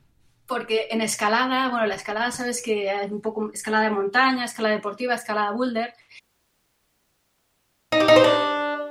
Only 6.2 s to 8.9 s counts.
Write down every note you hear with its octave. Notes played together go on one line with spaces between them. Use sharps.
D#4
G4
D#4
C5
D4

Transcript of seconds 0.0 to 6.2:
Porque en escalada, bueno, la escalada sabes que hay un poco escalada de montaña, escalada deportiva, escalada boulder.